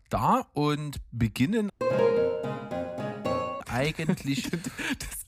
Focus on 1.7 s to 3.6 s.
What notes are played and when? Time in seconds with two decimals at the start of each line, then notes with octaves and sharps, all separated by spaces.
1.81 C5
1.90 C#3 F3 G#3
1.98 A#4
2.16 F2
2.43 C#3 G#3
2.71 F2
2.98 C#3 G#3
3.25 F2 C#5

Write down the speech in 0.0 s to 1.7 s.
da und beginnen